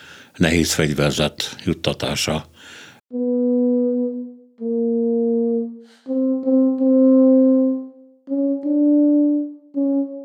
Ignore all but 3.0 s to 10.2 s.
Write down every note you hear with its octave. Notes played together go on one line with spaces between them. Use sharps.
B3
A#3
C4
C4
C4
C#4
D4
C#4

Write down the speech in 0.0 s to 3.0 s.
nehéz fegyverzet juttatása